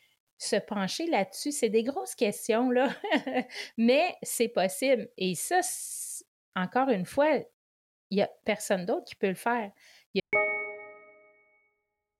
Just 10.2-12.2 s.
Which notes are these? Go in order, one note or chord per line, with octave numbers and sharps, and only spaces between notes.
G#4 D#5 C#7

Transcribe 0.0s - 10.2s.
se pencher là-dessus, c'est des grosses questions, là, mais c'est possible. Et ça, encore une fois, il n'y a personne d'autre qui peut le faire. Il